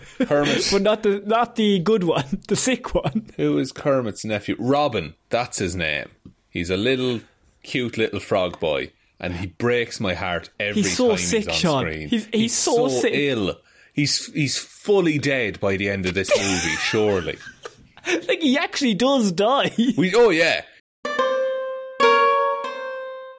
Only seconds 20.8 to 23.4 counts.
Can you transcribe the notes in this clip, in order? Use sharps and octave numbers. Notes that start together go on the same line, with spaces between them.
D5
C5
A#4 C#5
C5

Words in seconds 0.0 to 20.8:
Kermit. but not the not the good one, the sick one. Who is Kermit's nephew? Robin. That's his name. He's a little cute little frog boy, and he breaks my heart every He's so time sick, he's on Sean. screen. He's- he's so sick. ill. He's he's fully dead by the end of this movie. surely. Like he actually does die. We oh yeah.